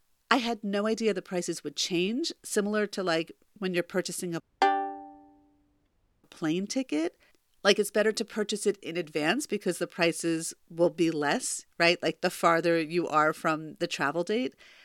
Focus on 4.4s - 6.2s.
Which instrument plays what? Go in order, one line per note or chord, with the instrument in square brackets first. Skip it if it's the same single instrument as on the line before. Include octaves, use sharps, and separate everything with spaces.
[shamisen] D4 G4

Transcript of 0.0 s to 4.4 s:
I had no idea the prices would change, similar to like when you're purchasing a